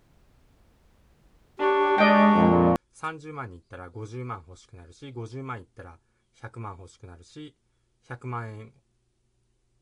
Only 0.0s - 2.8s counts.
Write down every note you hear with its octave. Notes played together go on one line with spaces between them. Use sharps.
D4 G4 C#5
G#3 D5 D#5 G5
F2 A#2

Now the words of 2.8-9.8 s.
30万に行ったら50万欲しくなるし、50万行ったら 100万欲しくなるし、100万円